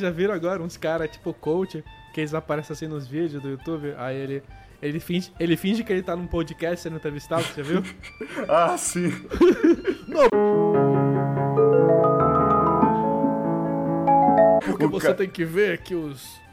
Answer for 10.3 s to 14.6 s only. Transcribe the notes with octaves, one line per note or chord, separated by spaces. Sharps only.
G#3 G#4
E3
C#3
C#3
C#3
C#3
C#3 A4
B4
E3
E5
C#3
D#6
D#2 E6
G#3 D#6
D#6
E3
B5
A3 A5
C#4
A3
E3
C#4
E3
C#4 G#5
F#5
A3
E5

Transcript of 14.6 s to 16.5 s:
porque O você ca- tem que ver que os,